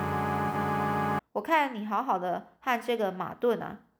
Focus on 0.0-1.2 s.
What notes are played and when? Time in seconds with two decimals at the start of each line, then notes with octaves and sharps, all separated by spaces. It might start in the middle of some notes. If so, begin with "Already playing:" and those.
Already playing: F#2 D3 G#3
0.52 F#2 D3 G#3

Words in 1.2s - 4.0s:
我看你好好的和这个马顿啊，